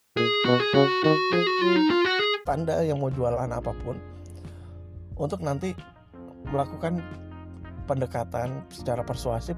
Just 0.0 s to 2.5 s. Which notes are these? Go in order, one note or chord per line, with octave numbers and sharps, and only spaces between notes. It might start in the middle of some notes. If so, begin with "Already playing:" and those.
A#2 G#4
B2 F#4
G#4
C#3 F#4
D#3 F#4
F3 G#4
F#4
F#3 F4
D#4
F4
F#4
G#4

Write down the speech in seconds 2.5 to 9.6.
Anda yang mau jualan apa pun untuk nanti melakukan pendekatan secara persuasif